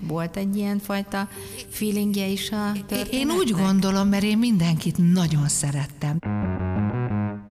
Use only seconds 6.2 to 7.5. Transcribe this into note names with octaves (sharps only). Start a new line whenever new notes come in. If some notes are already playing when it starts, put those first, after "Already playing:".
G#2
F#2
F#2
G#2
B2
G#2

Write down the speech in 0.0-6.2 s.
Volt egy ilyen fajta feelingje is a történetnek? Én úgy gondolom, mert én mindenkit nagyon szerettem.